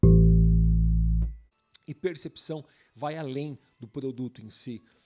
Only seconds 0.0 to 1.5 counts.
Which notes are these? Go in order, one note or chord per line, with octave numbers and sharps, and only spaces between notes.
A1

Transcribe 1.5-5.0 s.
E percepção vai além do produto em si.